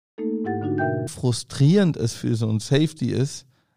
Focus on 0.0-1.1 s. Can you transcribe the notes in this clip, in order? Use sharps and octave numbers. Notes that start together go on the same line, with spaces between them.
A3 A#3 D#4 A4
G#2 E4 G4 F#5 A6
D3 D4 D#4 F#4
B2 A#4 E5 G5 G6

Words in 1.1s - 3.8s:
frustrierend es für so ein Safety ist,